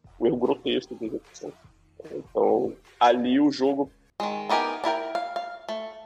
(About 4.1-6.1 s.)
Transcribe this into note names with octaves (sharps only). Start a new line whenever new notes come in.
D#3 G#3
B3 D#4 G4 A#4 G#5
D4 E4 A#4 G5
F5
F5
A3